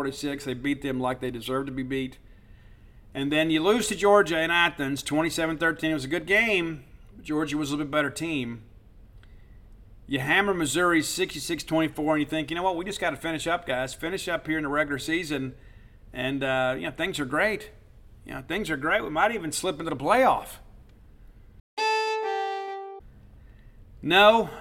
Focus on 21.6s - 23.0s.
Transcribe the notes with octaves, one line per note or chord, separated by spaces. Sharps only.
A4
G4